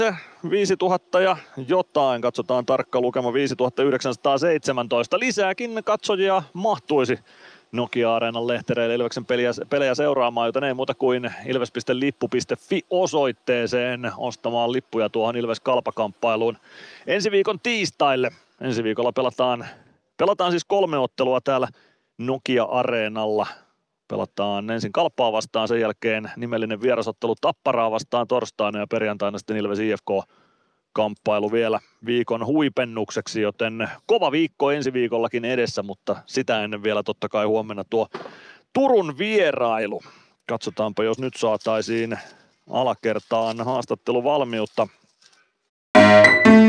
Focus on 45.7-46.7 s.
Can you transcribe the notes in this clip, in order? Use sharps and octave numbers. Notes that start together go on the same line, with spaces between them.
G#2
B6
A3